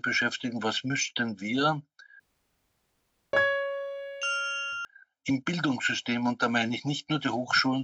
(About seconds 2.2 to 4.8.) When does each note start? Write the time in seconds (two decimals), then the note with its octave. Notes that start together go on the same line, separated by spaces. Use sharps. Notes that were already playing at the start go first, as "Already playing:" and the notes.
3.33 C#5 G#6
4.22 F6 F7